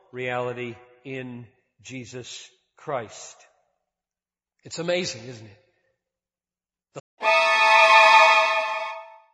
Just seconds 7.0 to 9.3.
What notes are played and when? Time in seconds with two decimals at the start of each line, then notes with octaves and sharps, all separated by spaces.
7.23 E5 A5 A#5 C#6 D#6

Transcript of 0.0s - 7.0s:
reality in Jesus Christ. It's amazing, isn't it? The